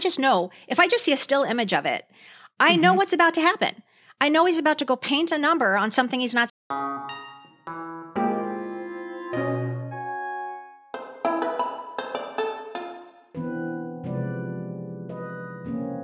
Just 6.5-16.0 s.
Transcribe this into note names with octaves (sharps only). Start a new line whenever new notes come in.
C#3
A#5
E3
G#3 A#3 C4 E4 F4 G4
B2 C#4 D#5
F#4 C#5 G#5
C5
E4
B4
B5
C5
D5
A4
F4
E3 B3 C4 D4 B4
C3 F3 G#3 B4 D5
B4 D#5
C#3 A#3 C4 C#4